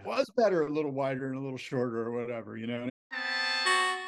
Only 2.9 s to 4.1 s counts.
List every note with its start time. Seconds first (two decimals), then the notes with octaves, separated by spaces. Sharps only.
3.13 B3 C4 A5
3.66 F#4